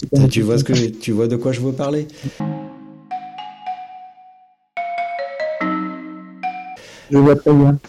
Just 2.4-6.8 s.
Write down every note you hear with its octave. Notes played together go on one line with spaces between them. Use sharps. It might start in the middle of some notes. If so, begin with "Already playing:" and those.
Already playing: D#3 G#3 C4 D#4 G#5
F#5
G#5
F#5
F5
F5
C#5
D#5
F#3 C4 D#4
F#5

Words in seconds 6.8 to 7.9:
Je vois très bien.